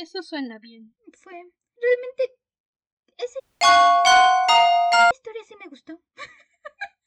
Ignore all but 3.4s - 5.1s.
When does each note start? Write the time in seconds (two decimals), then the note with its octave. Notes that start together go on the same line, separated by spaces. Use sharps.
3.61 F5 G#5 C#6 F#6
4.05 F#5 C6 F#6
4.48 F5 A#5 D#6
4.92 F5 A#5 F6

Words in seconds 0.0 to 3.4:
eso suena bien. Fue. Realmente. Esa